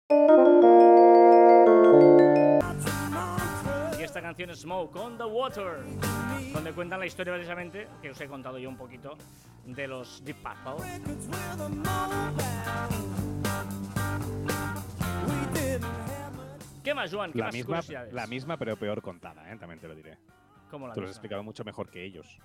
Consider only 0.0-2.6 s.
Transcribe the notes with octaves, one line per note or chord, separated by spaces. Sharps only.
D4 D#5
D#4 F4
C4
D4 F4
A#3 F4
D#5
C5
C5
D#5
C5
A3 F4
F4
D3
C5
A4
D#5